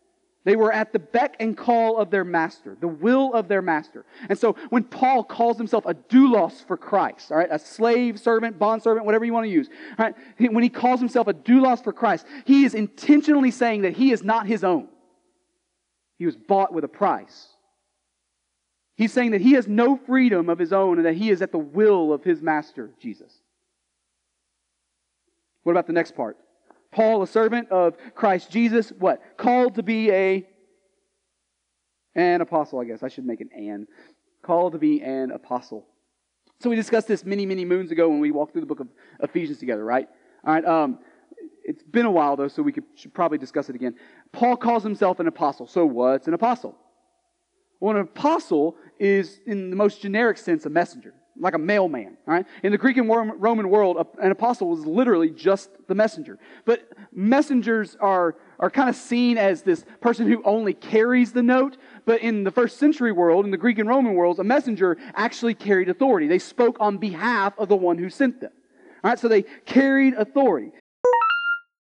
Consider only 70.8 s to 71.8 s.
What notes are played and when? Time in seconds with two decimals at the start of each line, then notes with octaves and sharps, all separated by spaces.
71.05 B4
71.13 A#5
71.21 E6
71.30 F6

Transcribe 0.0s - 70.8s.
They were at the beck and call of their master, the will of their master. And so when Paul calls himself a doulos for Christ, all right, a slave, servant, bond servant, whatever you want to use, all right, when he calls himself a doulos for Christ, he is intentionally saying that he is not his own. He was bought with a price. He's saying that he has no freedom of his own and that he is at the will of his master, Jesus. What about the next part? Paul, a servant of Christ Jesus, what? Called to be a an apostle, I guess. I should make an an. Called to be an apostle. So we discussed this many, many moons ago when we walked through the book of Ephesians together, right? All right. Um, it's been a while though, so we could, should probably discuss it again. Paul calls himself an apostle. So what's an apostle? Well, an apostle is, in the most generic sense, a messenger like a mailman, right? In the Greek and Roman world, an apostle was literally just the messenger. But messengers are, are kind of seen as this person who only carries the note. But in the first century world, in the Greek and Roman worlds, a messenger actually carried authority. They spoke on behalf of the one who sent them. All right, so they carried authority.